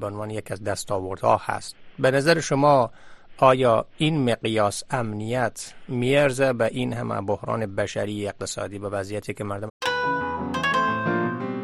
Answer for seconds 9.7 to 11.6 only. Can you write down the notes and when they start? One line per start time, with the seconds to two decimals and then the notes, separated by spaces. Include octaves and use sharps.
9.82 C5
9.86 D2 B4
10.03 C#3 E3
10.21 E2
10.37 C#3 F#3 B3
10.54 E3 C5
10.63 C#5
10.71 A3 C4 C5
10.88 A2
11.05 F3 A#3 D4 F4
11.22 B2
11.40 G3 C4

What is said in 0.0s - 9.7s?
به عنوان یک از دستاوردها هست به نظر شما آیا این مقیاس امنیت میرزه به این همه بحران بشری اقتصادی به وضعیتی که مردم